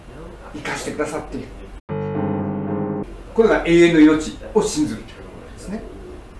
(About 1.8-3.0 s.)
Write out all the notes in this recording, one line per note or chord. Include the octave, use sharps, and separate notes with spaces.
G1
G2 D#3 G#3 C4
G1
G2 D#3 G#3 C4